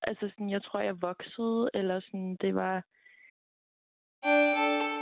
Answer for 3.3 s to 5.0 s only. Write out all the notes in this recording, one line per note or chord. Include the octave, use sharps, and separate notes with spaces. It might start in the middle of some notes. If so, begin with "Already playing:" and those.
D4 G5
A4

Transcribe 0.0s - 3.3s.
Altså, sådan, jeg tror, jeg voksede, eller sådan, det var...